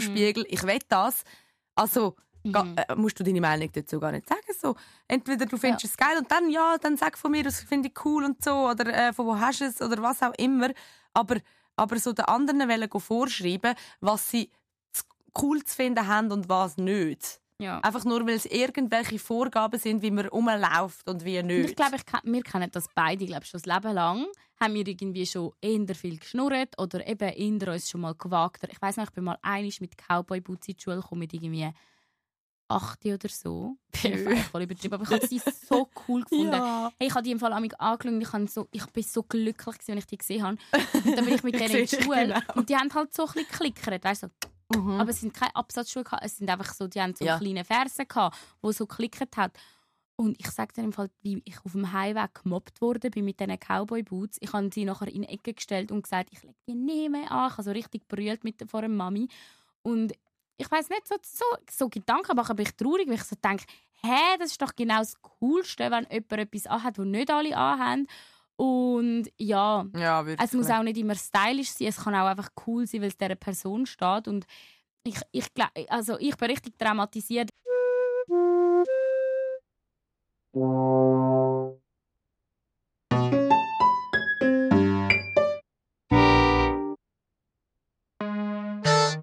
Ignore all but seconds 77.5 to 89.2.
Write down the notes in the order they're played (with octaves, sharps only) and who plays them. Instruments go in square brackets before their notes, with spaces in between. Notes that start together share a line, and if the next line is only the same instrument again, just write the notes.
[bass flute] B4
F4
C5
[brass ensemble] C3
[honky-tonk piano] B2
C#4
A5
B5
G#6
C4
G2
D7
D5
[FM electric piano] A#1 [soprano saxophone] B3 [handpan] D4 [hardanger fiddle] G4 A#4
[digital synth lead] G#3
[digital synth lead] D#3 [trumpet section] D4 [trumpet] A4 [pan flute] D5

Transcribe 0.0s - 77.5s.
Spiegel, ich will das. Also, ga- äh, musst du deine Meinung dazu gar nicht sagen. So, entweder du findest Ja. es geil und dann, ja, dann sag von mir, das finde ich cool und so, oder äh, von wo hast du es, oder was auch immer. Aber, aber so den anderen wollen vorschreiben, was sie cool zu finden haben und was nicht. Ja. Einfach nur, weil es irgendwelche Vorgaben sind, wie man rumläuft und wie Und nicht. ich glaube, ich, wir kennen das beide, ich glaube, schon das Leben lang. Haben wir irgendwie schon eher viel geschnurrt oder eben eher uns schon mal gewagt. Ich weiß noch, ich bin mal einig mit Cowboy Boots in die Schule gekommen, mit irgendwie 8 oder so. Nö. voll übertrieben, aber ich habe sie so cool gefunden. Ja. Hey, ich habe die im Fall an mich angeschaut und ich, habe so, ich bin so glücklich, gewesen, als ich die gesehen habe. Und dann bin ich mit denen in die Schule genau. und die haben halt so ein bisschen geklickert, weißt du, so. Mhm. Aber es sind keine Absatzschuhe, es sind einfach so, die haben so Ja. kleine Fersen gehabt, wo so geklickert hat. Und ich sage dir im Fall, wie ich auf dem Highway gemobbt wurde bin mit diesen Cowboy-Boots. Ich habe sie nachher in die Ecke gestellt und gesagt, ich lege die nie mehr an. Ich habe so richtig brüllt mit vor der Mami. Und ich weiß nicht, so, so, so Gedanken machen, aber ich traurig, weil ich so denke, hä, das ist doch genau das Coolste, wenn jemand etwas anhat, was nicht alle anhaben. Und ja, Ja, es muss auch nicht immer stylisch sein, es kann auch einfach cool sein, weil es dieser Person steht. Und ich, ich, also ich bin richtig traumatisiert.